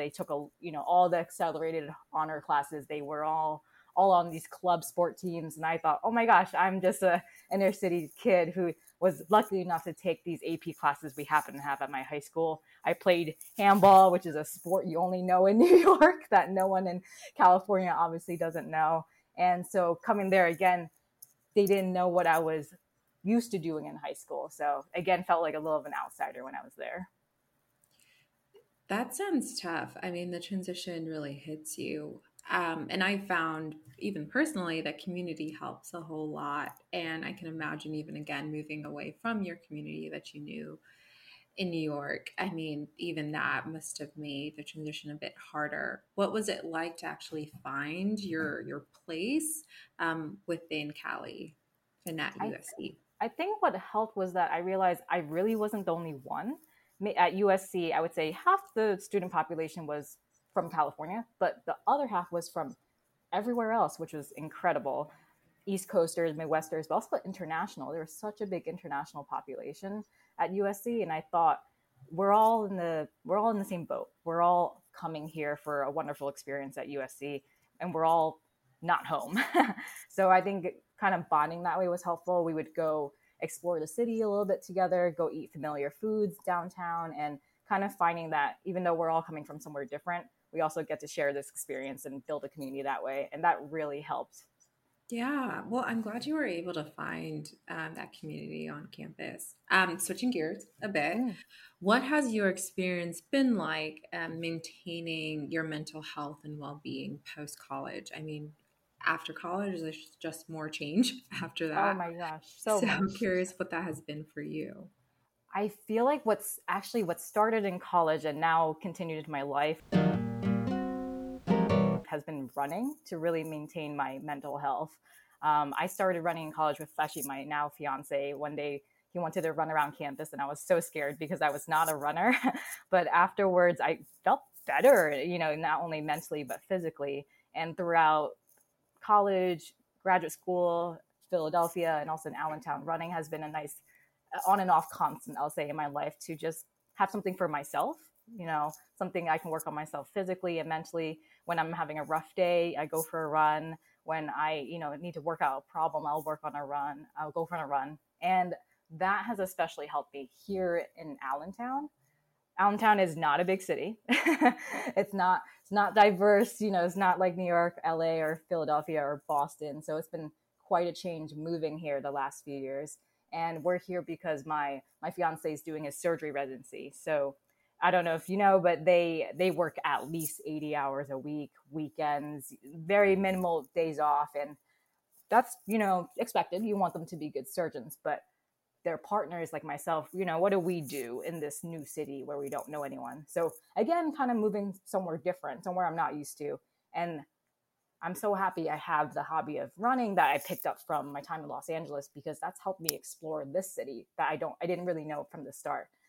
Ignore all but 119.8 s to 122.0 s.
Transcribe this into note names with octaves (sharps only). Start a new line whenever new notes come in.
D#3 F3 F#3 D#4 G4 D5
A#2
A#2 G3
C4 F#4
F3 F#3 G#3 C4 G4 A#4
B2 E3 G3 A#4 C#5 D5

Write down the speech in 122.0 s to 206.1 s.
has been running to really maintain my mental health. Um, i started running in college with actually my now fiance. One day he wanted to run around campus and i was so scared because i was not a runner. But afterwards i felt better you know not only mentally but physically. And throughout college graduate school Philadelphia and also in Allentown, running has been a nice uh, on and off constant, I'll say, in my life to just have something for myself, you know, something I can work on myself physically and mentally. When I'm having a rough day, I go for a run. When I, you know, need to work out a problem, I'll work on a run. I'll go for a run. And that has especially helped me here in Allentown. Allentown is not a big city. it's not it's not diverse, you know, it's not like New York, LA or Philadelphia or Boston. So it's been quite a change moving here the last few years. And we're here because my my fiance is doing his surgery residency. So I don't know if you know, but they they work at least 80 hours a week, weekends, very mm-hmm. minimal days off and that's, you know, expected. You want them to be good surgeons, but their partners like myself, you know, what do we do in this new city where we don't know anyone? So again, kind of moving somewhere different, somewhere I'm not used to. And I'm so happy I have the hobby of running that I picked up from my time in Los Angeles because that's helped me explore this city that I don't I didn't really know from the start.